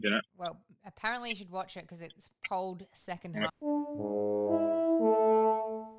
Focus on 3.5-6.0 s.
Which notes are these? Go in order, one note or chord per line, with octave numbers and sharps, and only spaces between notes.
D4
G#2
E4
A3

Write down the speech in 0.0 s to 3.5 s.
in it. Well, apparently you should watch it because it's polled second Okay.